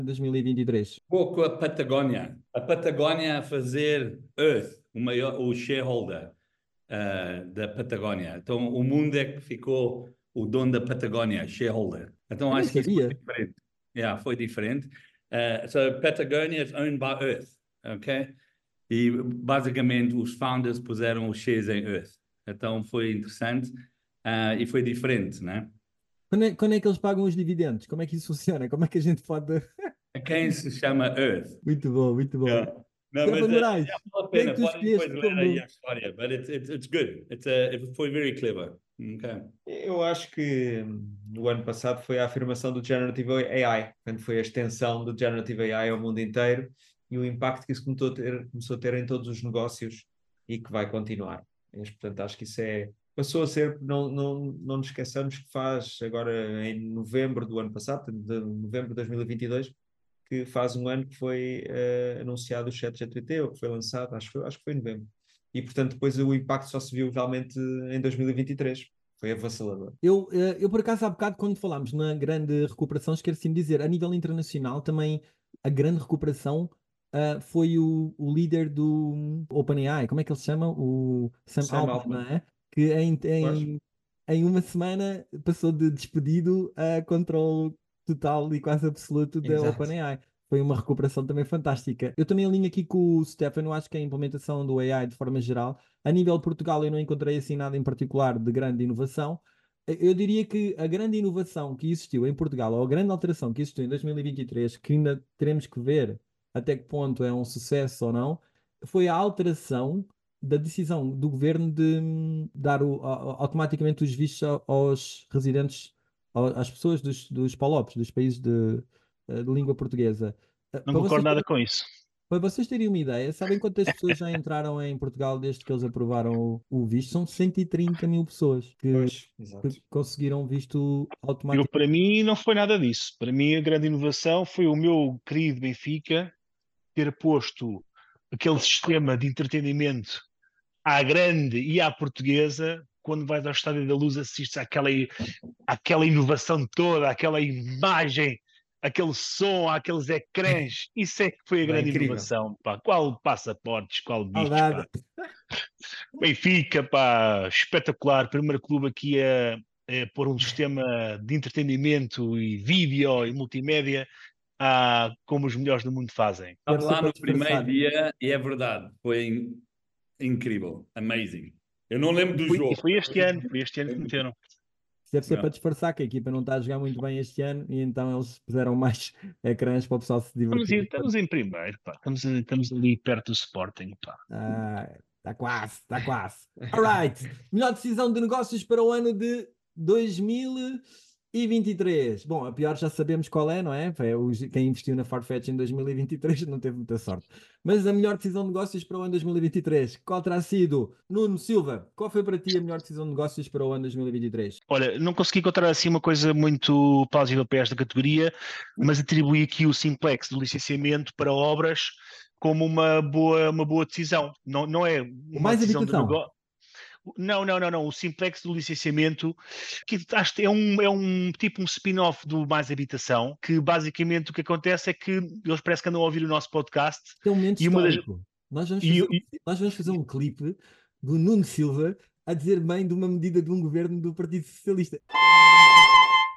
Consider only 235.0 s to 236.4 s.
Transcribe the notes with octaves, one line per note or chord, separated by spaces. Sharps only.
A5 C6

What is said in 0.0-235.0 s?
de 2023? Vou com a Patagónia. A Patagónia a fazer Earth, o maior, o shareholder ah, da Patagónia. Então, o mundo é que ficou o dono da Patagónia, shareholder. Então, Eu acho que isso foi diferente. Yeah, foi diferente. Uh, so, Patagonia is owned by Earth, ok? E, basicamente, os founders puseram os shares em Earth. Então, foi interessante ah, e foi diferente, né? Quando é, quando é que eles pagam os dividendos? Como é que isso funciona? Como é que a gente pode. Quem se chama Earth. Muito bom, muito bom. Yeah. Não, mas, eh, Moraes, yeah, vale a é pena, podem depois ler aí a história, but it's, it's, it's good. It's, uh, it foi very clever. Okay. Eu acho que hum, no ano passado foi a afirmação do Generative AI, quando foi a extensão do Generative AI ao mundo inteiro e o impacto que isso começou a ter, começou a ter em todos os negócios e que vai continuar. Mas, portanto, acho que isso é. Passou a ser, não, não, não nos esqueçamos que faz agora em novembro do ano passado, de novembro de 2022, que faz um ano que foi eh, anunciado o ChatGPT, ou que foi lançado, acho, acho que foi em novembro. E, portanto, depois o impacto só se viu realmente em 2023. Foi avassalador. Eu, eh, eu, por acaso, há bocado, quando falámos na grande recuperação, esqueci-me de dizer, a nível internacional também a grande recuperação ah, foi o, o líder do OpenAI, como é que ele se chama? O Sam, Sam Altman, Altman. não é? Que em, em, em uma semana passou de despedido a controle total e quase absoluto da. OpenAI. Foi uma recuperação também fantástica. Eu também alinho aqui com o Stefano, acho que a implementação do AI de forma geral, a nível de Portugal eu não encontrei assim nada em particular de grande inovação. Eu diria que a grande inovação que existiu em Portugal, ou a grande alteração que existiu em 2023, que ainda teremos que ver até que ponto é um sucesso ou não, foi a alteração da decisão do governo de hum, dar o- automaticamente os vistos aos residentes, às pessoas dos, dos PALOPs, dos países de, de língua portuguesa. Eh, Não para vocês concordo nada terem- com isso. para vocês terem uma ideia, sabem quantas pessoas já entraram em Portugal desde que eles aprovaram o, o visto? São 130 mil pessoas que, Pois, que conseguiram visto Eu, automático. para mim, não foi nada disso. Para mim, a grande inovação foi o meu querido Benfica ter posto aquele sistema de entretenimento à grande e à portuguesa. Quando vais ao Estádio da Luz, assistes àquela, àquela inovação toda, àquela imagem, aquele som, àqueles ecrãs. Isso é que foi a Bem, grande incrível. inovação. Pá. Qual passaportes, qual pá. Benfica, pá, espetacular. Primeiro clube aqui a, a pôr um sistema de entretenimento e vídeo e multimédia ah, como os melhores do mundo fazem. Estava lá no primeiro dia e é verdade, foi in- incrível, amazing. Eu não lembro do Foi- jogo. foi este ano, foi este ano que meteram. Deve ser para disfarçar que a equipa não está a jogar muito bem este ano e então eles puseram mais ecrãs para o pessoal se Estamos, divertir. estamos em primeiro, pá. Estamos, estamos ali perto do Sporting, pá. Ah, está quase, está quase. Alright. Melhor decisão de negócios para o ano de 2023. Bom, a pior já sabemos qual é, não é? Foi quem investiu na Farfetch em 2023 não teve muita sorte. Mas a melhor decisão de negócios para o ano 2023, qual terá sido? Nuno Silva, qual foi para ti a melhor decisão de negócios para o ano 2023? Olha, não consegui encontrar assim uma coisa muito plausível para esta categoria, mas atribuí aqui o simplex do licenciamento para obras como uma boa, uma boa decisão. Não, não é uma mais decisão de habitação. negócio. Não, não, não, não. O simplex do licenciamento, que acho que é um, é um tipo um spin-off do Mais Habitação, que basicamente o que acontece é que eles parece que andam a ouvir o nosso podcast é um momento E uma das- histórico. Nós vamos, E fazer, um- nós vamos fazer um clipe do Nuno Silva a dizer bem de uma medida de um governo do Partido Socialista.